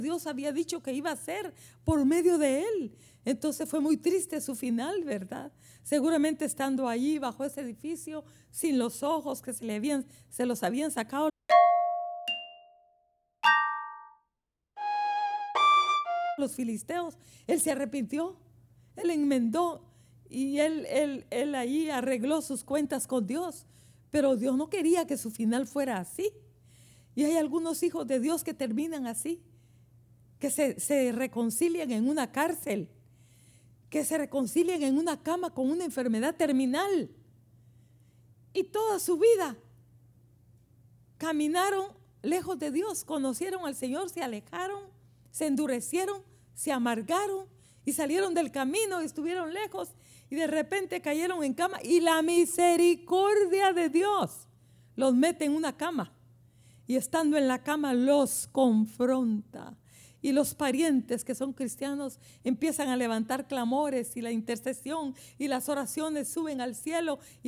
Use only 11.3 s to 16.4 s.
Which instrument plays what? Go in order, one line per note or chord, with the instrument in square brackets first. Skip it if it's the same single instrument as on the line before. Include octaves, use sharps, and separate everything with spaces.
[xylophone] D#5 F5 C#6
F7
A5 A#5 D6 G6 A#6
[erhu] G#5
D6
F5